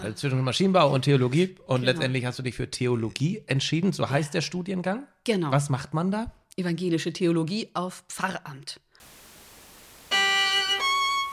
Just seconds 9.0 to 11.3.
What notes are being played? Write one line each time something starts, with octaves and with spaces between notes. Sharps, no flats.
G4 F#6
C#6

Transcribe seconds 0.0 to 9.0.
Also zwischen Maschinenbau und Theologie und letztendlich hast du dich für Theologie entschieden. So heißt der Studiengang. Genau. Was macht man da? Evangelische Theologie auf Pfarramt.